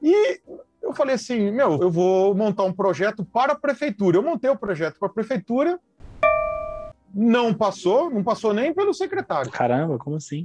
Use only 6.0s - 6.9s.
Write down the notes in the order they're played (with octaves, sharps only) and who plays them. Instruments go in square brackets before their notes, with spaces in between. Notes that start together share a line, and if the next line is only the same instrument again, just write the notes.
[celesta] D#5 E5 D6 D7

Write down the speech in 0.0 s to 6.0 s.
E eu falei assim: meu, eu vou montar um projeto para a prefeitura. Eu montei o projeto para a prefeitura,